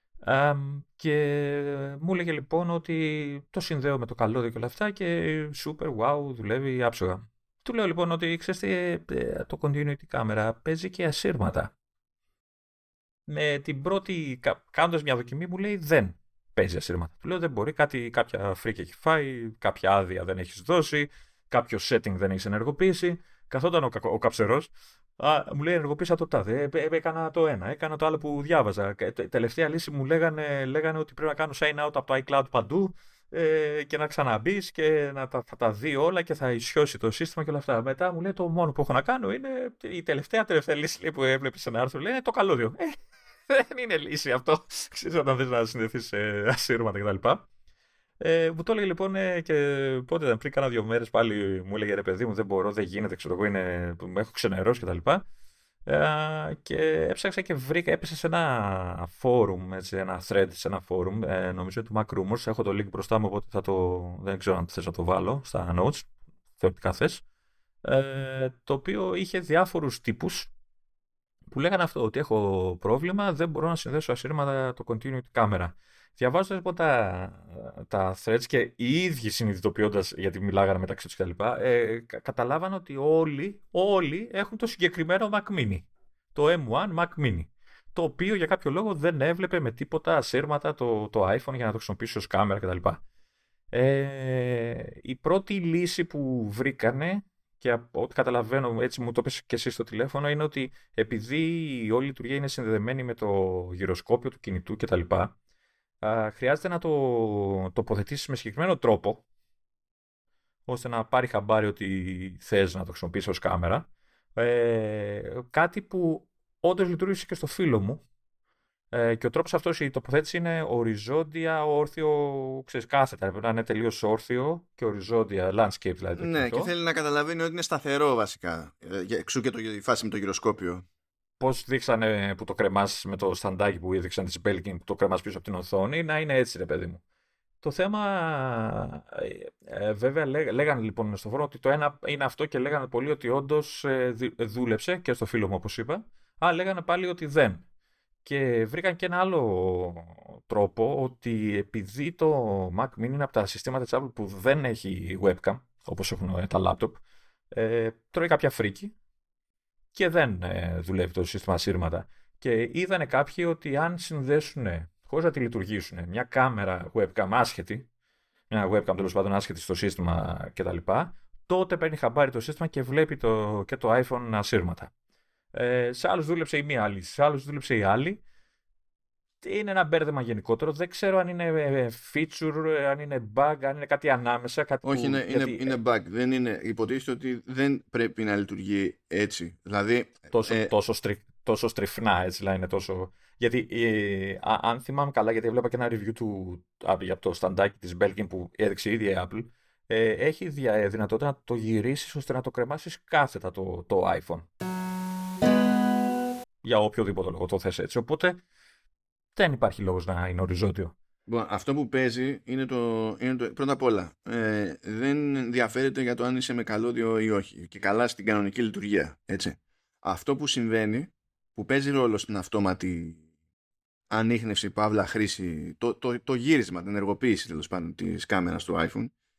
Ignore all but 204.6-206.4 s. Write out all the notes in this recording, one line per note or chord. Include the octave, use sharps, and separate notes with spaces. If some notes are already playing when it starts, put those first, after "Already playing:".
F#3
G#3 B3 F#4 B4 D#5